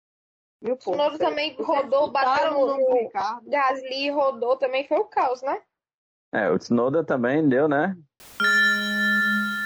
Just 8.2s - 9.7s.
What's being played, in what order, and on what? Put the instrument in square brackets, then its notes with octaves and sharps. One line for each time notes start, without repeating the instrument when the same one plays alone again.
[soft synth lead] G#3 [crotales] F6 A6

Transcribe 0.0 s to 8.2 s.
meu povo, Tsunoda também rodou, bateu do no Ricardo. Gasly, rodou, também foi o caos, né? É, o Tsunoda também deu, né?